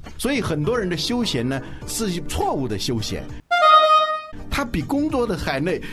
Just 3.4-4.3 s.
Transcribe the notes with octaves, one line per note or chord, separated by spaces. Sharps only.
F5
D#5
D#5
D#5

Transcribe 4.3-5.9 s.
他比工作的还累。